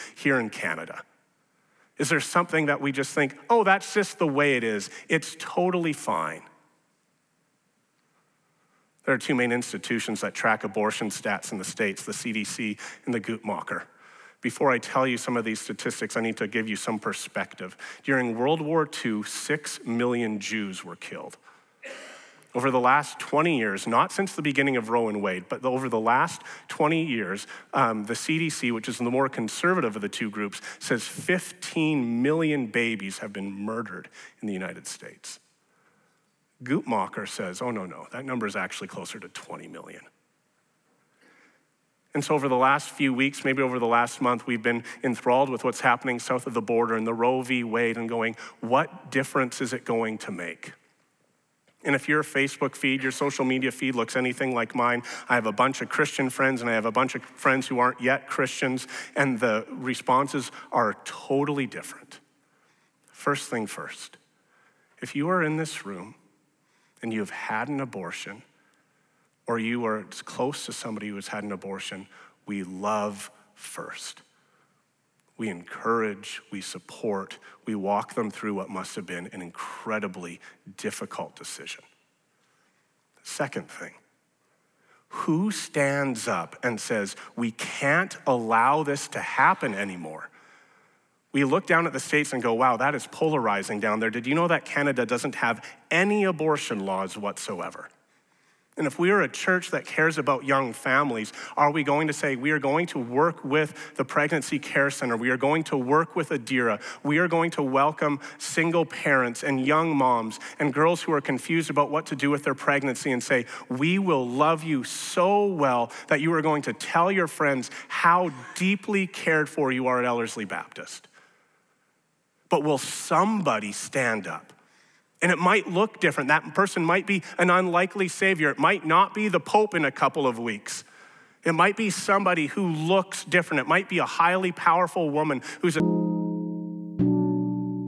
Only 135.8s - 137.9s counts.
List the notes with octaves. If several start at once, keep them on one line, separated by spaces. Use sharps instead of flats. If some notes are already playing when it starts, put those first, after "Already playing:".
Already playing: F3 G#3 D#4
B2 F#3 D4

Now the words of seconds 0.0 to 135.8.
here in Canada? Is there something that we just think, oh, that's just the way it is? It's totally fine. There are two main institutions that track abortion stats in the States the CDC and the Guttmacher. Before I tell you some of these statistics, I need to give you some perspective. During World War II, six million Jews were killed. Over the last 20 years, not since the beginning of Roe and Wade, but over the last 20 years, um, the CDC, which is the more conservative of the two groups, says 15 million babies have been murdered in the United States. Guttmacher says, oh, no, no, that number is actually closer to 20 million. And so, over the last few weeks, maybe over the last month, we've been enthralled with what's happening south of the border and the Roe v. Wade and going, what difference is it going to make? And if your Facebook feed, your social media feed looks anything like mine, I have a bunch of Christian friends and I have a bunch of friends who aren't yet Christians, and the responses are totally different. First thing first, if you are in this room and you have had an abortion, or you are close to somebody who has had an abortion, we love first. We encourage, we support, we walk them through what must have been an incredibly difficult decision. Second thing, who stands up and says, We can't allow this to happen anymore? We look down at the states and go, Wow, that is polarizing down there. Did you know that Canada doesn't have any abortion laws whatsoever? And if we are a church that cares about young families, are we going to say, we are going to work with the Pregnancy Care Center, we are going to work with Adira, we are going to welcome single parents and young moms and girls who are confused about what to do with their pregnancy and say, we will love you so well that you are going to tell your friends how deeply cared for you are at Ellerslie Baptist? But will somebody stand up? And it might look different. That person might be an unlikely savior. It might not be the Pope in a couple of weeks. It might be somebody who looks different. It might be a highly powerful woman who's a